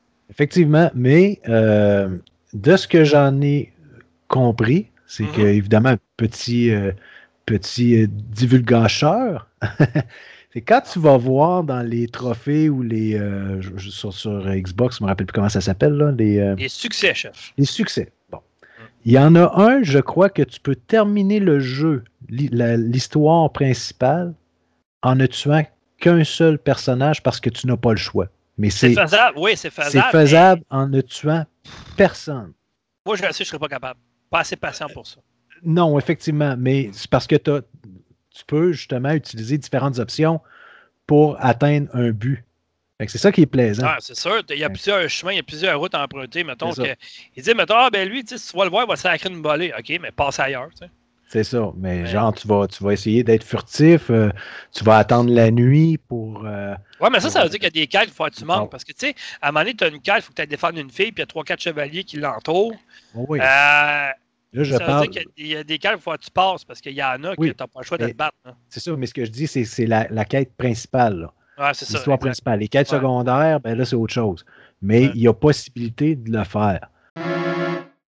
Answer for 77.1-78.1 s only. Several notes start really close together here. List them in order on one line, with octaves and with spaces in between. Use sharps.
E3 F3 C#4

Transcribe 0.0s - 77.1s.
Effectivement, mais euh, de ce que j'en ai compris, c'est que, évidemment, petit, euh, petit euh, divulgateur, c'est quand tu vas voir dans les trophées ou les. euh, sur, sur Xbox, je ne me rappelle plus comment ça s'appelle, là, les, euh, Les succès, chef. les succès. Bon. Il y en a un, je crois que tu peux terminer le jeu, l'histoire principale, en ne tuant qu'un seul personnage parce que tu n'as pas le choix. Mais C'est c'est faisable, oui, c'est c'est faisable. faisable en ne tuant personne. Moi, je sais, je serais pas capable. Pas assez patient pour ça. Non, effectivement, mais c'est parce que t'as- tu peux justement utiliser différentes options pour atteindre un but. C'est ça qui est plaisant. Ah, c'est sûr, il y a plusieurs chemins, il y a plusieurs routes à emprunter. Mettons que, il dit, mettons, ah, ben lui, si tu vas le voir, il va sacrer une volée. OK, mais passe ailleurs. tu sais. C'est ça. Mais genre, tu vas, tu vas essayer d'être furtif, euh, tu vas attendre la nuit pour. euh, Ouais, mais ça, ça veut dire qu'il y a des quêtes, il faut que tu Non. manques. Parce que, tu sais, à un moment donné, tu as une quête, il faut que tu ailles défendre une fille, puis il y a 3-4 chevaliers qui l'entourent. oui. Euh, Là, je ça veut parle. dire qu'il y a des faut que tu passes, parce qu'il y en a Oui. que tu n'as pas le choix de te battre. hein. C'est ça, mais ce que je dis, c'est la, la quête principale. Ouais, c'est ça. L'histoire principale. Les quêtes Ouais. secondaires, ben là, c'est autre chose. Mais Ouais. il y a possibilité de le faire.